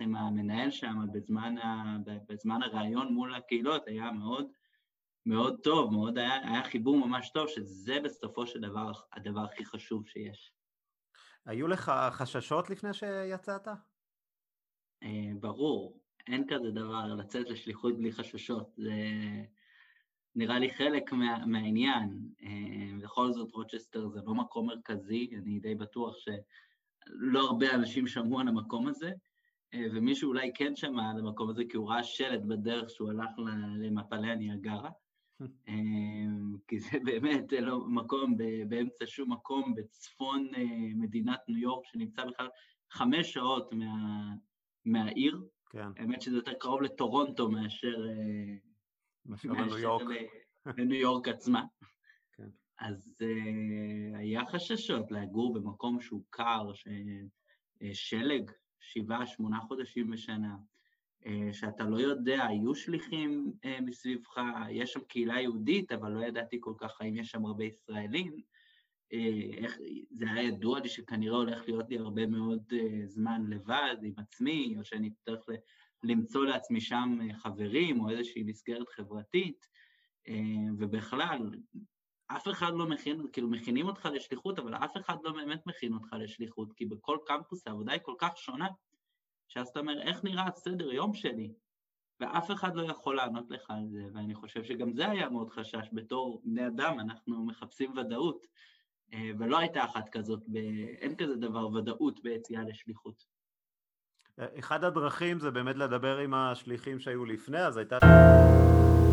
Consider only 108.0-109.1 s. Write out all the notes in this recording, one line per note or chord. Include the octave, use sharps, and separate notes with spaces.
A#1 E2 A#4 E5 F6 G6